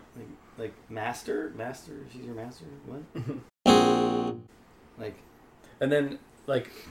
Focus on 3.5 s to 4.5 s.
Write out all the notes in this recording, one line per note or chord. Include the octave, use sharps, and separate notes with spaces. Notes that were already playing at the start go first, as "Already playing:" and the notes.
A#1 C4 F#4 G#4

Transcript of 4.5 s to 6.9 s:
Like and then like